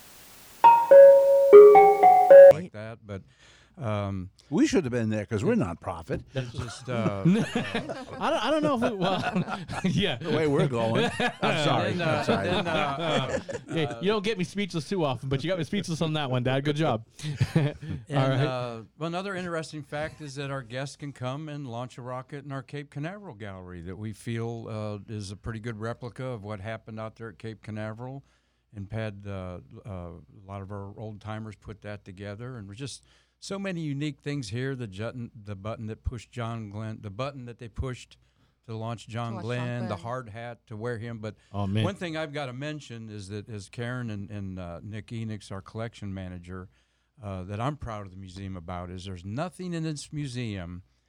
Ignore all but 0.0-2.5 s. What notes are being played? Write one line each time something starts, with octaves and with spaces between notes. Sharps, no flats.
A#5
C#5
G#4
G5
F#5
C#5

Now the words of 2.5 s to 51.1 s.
like that. But um, we should have been there because we're not profit. just uh, I don't. I don't know if we. Well, yeah. The way we're going. I'm sorry. then, I'm uh, sorry. then, uh, uh, Yeah, you don't get me speechless too often, but you got me speechless on that one, Dad. Good job. And All right. uh, well, another interesting fact is that our guests can come and launch a rocket in our Cape Canaveral gallery that we feel uh, is a pretty good replica of what happened out there at Cape Canaveral. And had uh, uh, a lot of our old timers put that together, and we're just so many unique things here. The button, the button that pushed John Glenn, the button that they pushed to launch John To launch John Glenn, the hard hat to wear him. But Oh, man. one thing I've got to mention is that as Karen and, and uh, Nick Enix, our collection manager, uh, that I'm proud of the museum about is there's nothing in this museum